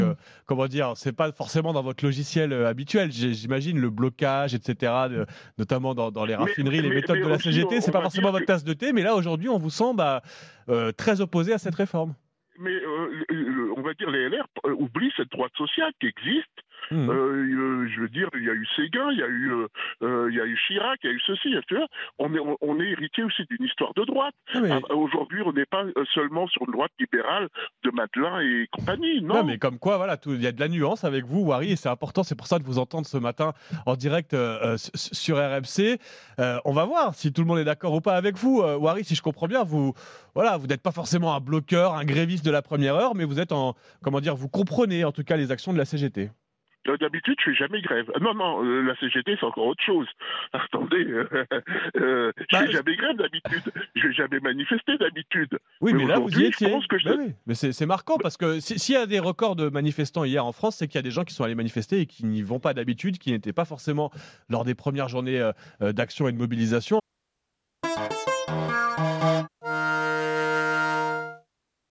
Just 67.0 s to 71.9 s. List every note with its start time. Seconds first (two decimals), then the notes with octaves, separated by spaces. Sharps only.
67.83 E4
67.97 G#2
68.10 A4
68.27 C5
68.48 D#2
68.68 A#3
68.97 D#3
69.21 D#3
69.64 D#3 A#4 F5